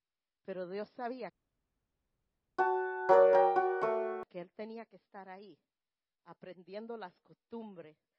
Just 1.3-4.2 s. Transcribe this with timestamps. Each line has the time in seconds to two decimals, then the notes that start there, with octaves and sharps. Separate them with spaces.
2.58 F#4 A5
3.09 F#3 A#4 D5
3.33 A#4 G5
3.56 F#4
3.81 A3 C#6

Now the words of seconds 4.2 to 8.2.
que él tenía que estar ahí, aprendiendo las costumbres,